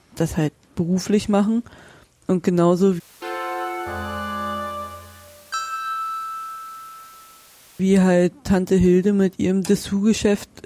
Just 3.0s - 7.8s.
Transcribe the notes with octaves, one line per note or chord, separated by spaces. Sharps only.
F4 A4 C5 F#5 A5 E6
F2 G#3 G#4 D5 F#6
E6 G6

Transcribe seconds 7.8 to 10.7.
wie halt Tante Hilde mit ihrem Dessous-Geschäft